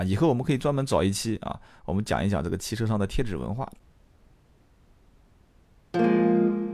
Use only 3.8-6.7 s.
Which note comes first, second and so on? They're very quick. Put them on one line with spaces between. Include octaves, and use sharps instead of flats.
F3 A#3 G#3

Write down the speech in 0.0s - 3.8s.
以后我们可以专门找一期啊，我们讲一讲这个汽车上的贴纸文化